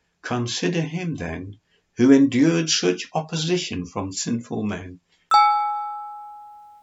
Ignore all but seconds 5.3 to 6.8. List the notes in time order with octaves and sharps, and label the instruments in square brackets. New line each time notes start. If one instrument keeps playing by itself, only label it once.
[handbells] G#5 E6